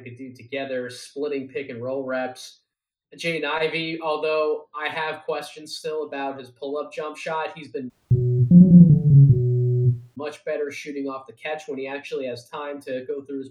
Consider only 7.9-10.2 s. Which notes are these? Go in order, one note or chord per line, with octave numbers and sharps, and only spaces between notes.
B2
F3
F#3
F3
E3
D3
C#3
B2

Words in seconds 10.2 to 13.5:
much better shooting off the catch when he actually has time to go through his